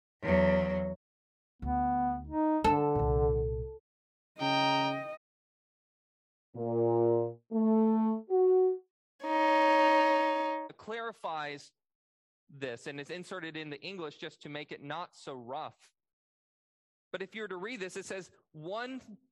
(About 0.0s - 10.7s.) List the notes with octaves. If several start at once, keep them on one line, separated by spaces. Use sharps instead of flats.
E2 F#3
D2 B3
D#4
D3 D4 A4
C2 A#2
C#3 D#5 G5 A#5
A#2
A3
F#4
D#4 C#5